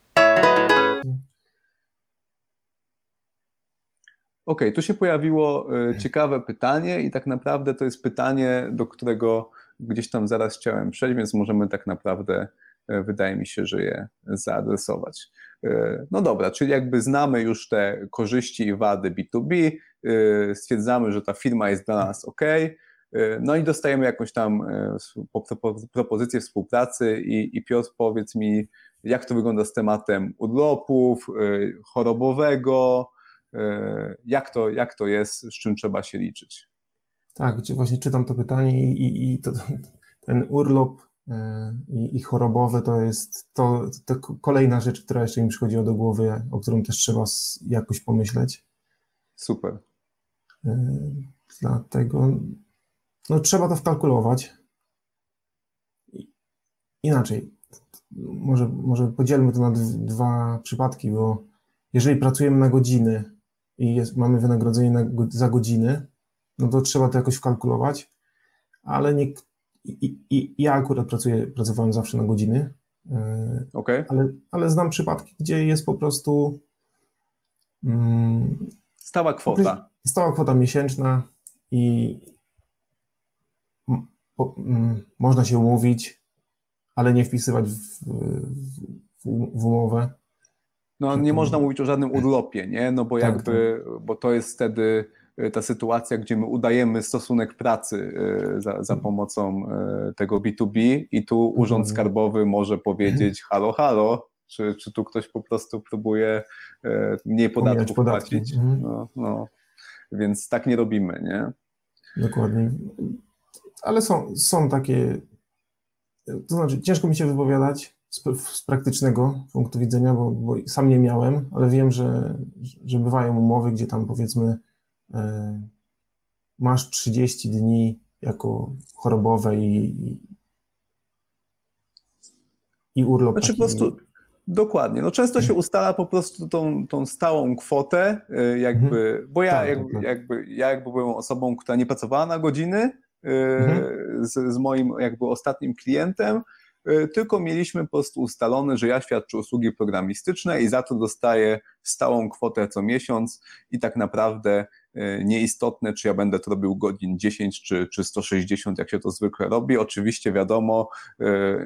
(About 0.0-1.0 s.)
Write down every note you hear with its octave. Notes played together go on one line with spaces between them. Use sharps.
A2 C#5 E5
F#3
B4 D#5
A2
G#4 B4
C#4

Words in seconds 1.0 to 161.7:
Nie? OK, tu się pojawiło e, ciekawe pytanie i tak naprawdę to jest pytanie, do którego gdzieś tam zaraz chciałem przejść, więc możemy tak naprawdę, e, wydaje mi się, że je zaadresować. E, no dobra, czyli jakby znamy już te korzyści i wady B2B, stwierdzamy, że ta firma jest dla nas OK, no i dostajemy jakąś tam propozycję współpracy i, i Piotr powiedz mi, jak to wygląda z tematem urlopów, chorobowego, E, jak to, jak to jest, z czym trzeba się liczyć. Tak, właśnie czytam to pytanie i, i to, ten urlop e, i, i chorobowy to jest to, to kolejna rzecz, która jeszcze mi przychodziła do głowy, o którą też trzeba jakoś pomyśleć. Super. Dlatego no, trzeba to wkalkulować. Inaczej, może, może podzielmy to na dwa przypadki, bo jeżeli pracujemy na godziny i jest, mamy wynagrodzenie na, za godziny, no to trzeba to jakoś wkalkulować, ale nie, i, i, ja akurat pracuję, pracowałem zawsze na godziny, e, okay. ale, ale znam przypadki, gdzie jest po prostu mm, stała kwota. Stała kwota miesięczna i po, mm, można się umówić, ale nie wpisywać w, w, w umowę. No nie można mówić o żadnym urlopie, nie? No bo tak, jakby, tak. bo to jest wtedy y, ta sytuacja, gdzie my udajemy stosunek pracy y, za, za pomocą y, tego B2B i tu Urząd mhm. Skarbowy może powiedzieć halo, halo, czy, czy tu ktoś po prostu próbuje mniej podatków płacić. Mhm. No, no. Więc tak nie robimy, nie? Dokładnie. Ale są, są takie, to znaczy ciężko mi się wypowiadać, z, z praktycznego punktu widzenia, bo, bo, sam nie miałem, ale wiem, że, że bywają umowy, gdzie tam powiedzmy e, masz 30 dni jako chorobowe i, i urlop. Znaczy po prostu Dokładnie. No często się ustala po prostu tą, tą stałą kwotę, e, jakby, mhm. bo ja, tak, jakby, tak. jakby, ja jakby byłem osobą, która nie pracowała na godziny mhm. z, z moim jakby ostatnim klientem, E, tylko mieliśmy po prostu ustalone, że ja świadczę usługi programistyczne i za to dostaję stałą kwotę co miesiąc i tak naprawdę e, nieistotne, czy ja będę to robił godzin 10 czy, czy 160, jak się to zwykle robi. Oczywiście wiadomo,